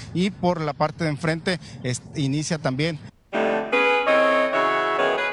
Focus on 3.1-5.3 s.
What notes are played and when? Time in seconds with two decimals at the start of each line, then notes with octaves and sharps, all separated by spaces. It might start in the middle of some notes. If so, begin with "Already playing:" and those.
3.33 F2 A2 D3 G3 A3 D#4
3.72 C#4 G#4 B4
4.06 E3 C4 A4 C#5 D#5
4.52 C#3 E3 F#4 C#5 E5
4.98 F#2 D#3 E3 B3 G#4 C#5
5.17 G#4 B4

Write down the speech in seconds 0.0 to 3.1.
y por la parte de enfrente inicia también